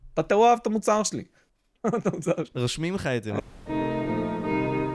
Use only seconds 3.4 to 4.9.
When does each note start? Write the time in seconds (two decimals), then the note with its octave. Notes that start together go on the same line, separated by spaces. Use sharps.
3.66 C3 D#3 A3 D#4
4.05 A#2 F3 A3 D#4
4.43 C3 D#3 G3 D#4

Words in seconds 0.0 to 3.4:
אתה תאהב את המוצר שלי. רושמים לך את זה.